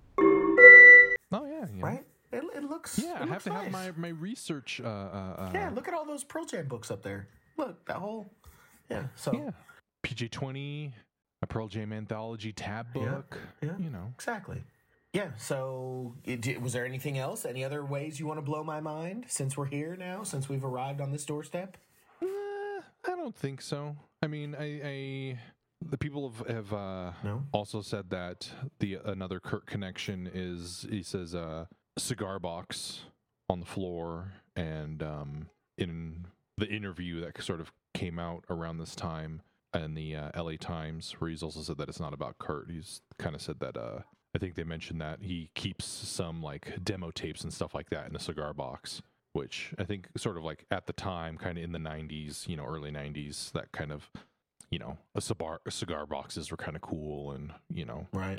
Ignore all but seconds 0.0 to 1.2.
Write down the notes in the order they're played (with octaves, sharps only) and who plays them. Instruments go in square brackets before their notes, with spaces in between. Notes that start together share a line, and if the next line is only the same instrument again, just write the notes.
[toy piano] E4 G4
[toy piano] B4 [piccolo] B6